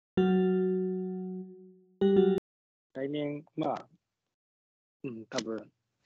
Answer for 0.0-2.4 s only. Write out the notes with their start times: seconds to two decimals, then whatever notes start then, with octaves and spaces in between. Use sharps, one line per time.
0.17 F#3 F#4
2.01 G3 G4
2.16 F#3 F#4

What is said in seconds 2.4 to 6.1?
来年、まあ、うん、多分